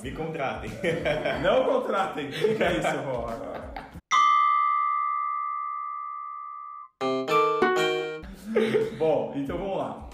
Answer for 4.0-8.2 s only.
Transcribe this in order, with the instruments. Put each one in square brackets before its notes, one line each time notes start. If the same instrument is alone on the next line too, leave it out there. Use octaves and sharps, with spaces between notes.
[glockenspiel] C6 D6 D#6 B6 C7
[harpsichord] C3
D#3 A4 D6
[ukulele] F#4
[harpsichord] D#3 A#4 G5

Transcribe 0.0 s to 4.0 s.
Me contratem. Não contratem. O que é isso, Rô?